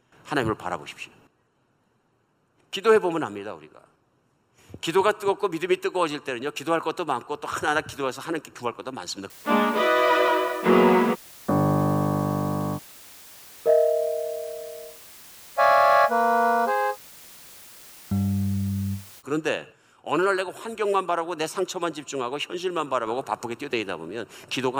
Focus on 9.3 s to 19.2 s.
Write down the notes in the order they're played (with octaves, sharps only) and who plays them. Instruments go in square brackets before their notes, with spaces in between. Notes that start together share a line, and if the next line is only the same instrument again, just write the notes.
[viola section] G#3 A#3 D4
E4 F#4 B4 D5 D#5
E3 F#3 G#3 A#3 B3
[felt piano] G1
[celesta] A#4 D#5 E5
[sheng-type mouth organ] C#5 D5 E5 F5 G#5
A#3 B4
G#4 C5
[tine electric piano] G2 G3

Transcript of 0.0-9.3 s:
하나님을 바라보십시오. 기도해 보면 압니다, 우리가. 기도가 뜨겁고 믿음이 뜨거워질 때는요, 기도할 것도 많고 또 하나하나 기도해서 하나님께 구할 것도 많습니다.